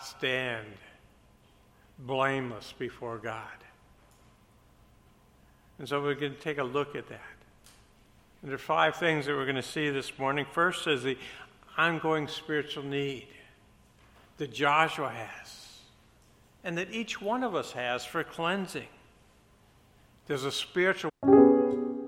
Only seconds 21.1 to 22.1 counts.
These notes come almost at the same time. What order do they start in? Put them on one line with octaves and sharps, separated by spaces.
C#4 G4 G#4 B3